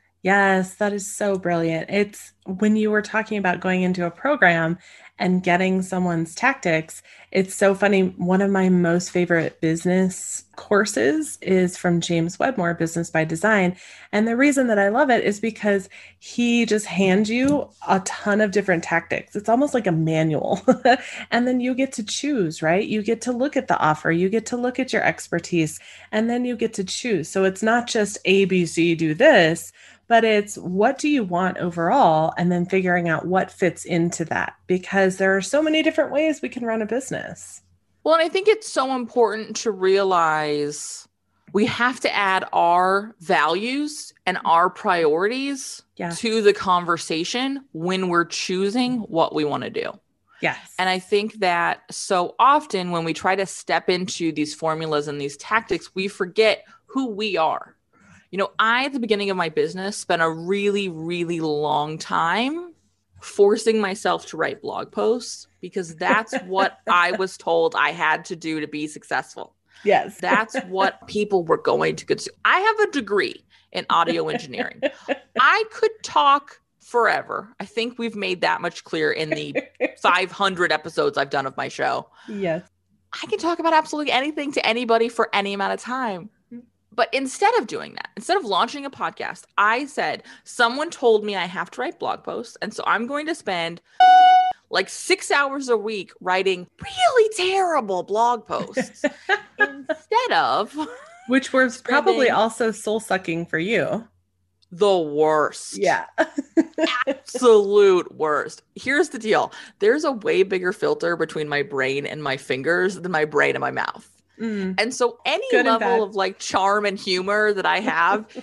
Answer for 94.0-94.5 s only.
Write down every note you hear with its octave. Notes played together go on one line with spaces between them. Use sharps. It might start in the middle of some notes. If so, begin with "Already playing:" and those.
Already playing: F#5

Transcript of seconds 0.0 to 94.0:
Yes, that is so brilliant. It's when you were talking about going into a program and getting someone's tactics, it's so funny. One of my most favorite business courses is from James Wedmore, Business by Design. And the reason that I love it is because he just hands you a ton of different tactics. It's almost like a manual. and then you get to choose, right? You get to look at the offer, you get to look at your expertise, and then you get to choose. So it's not just ABC, do this but it's what do you want overall? And then figuring out what fits into that because there are so many different ways we can run a business. Well, and I think it's so important to realize we have to add our values and mm-hmm. our priorities yeah to the conversation when we're choosing mm-hmm. what we want to do. yes. And I think that so often when we try to step into these formulas and these tactics, we forget who we are. You know, I, at the beginning of my business, spent a really, really long time forcing myself to write blog posts because that's what I was told I had to do to be successful. yes That's what people were going to consume. I have a degree in audio engineering. I could talk forever. I think we've made that much clear in the 500 episodes I've done of my show. yes I can talk about absolutely anything to anybody for any amount of time. But instead of doing that, instead of launching a podcast, I said, someone told me I have to write blog posts. And so I'm going to spend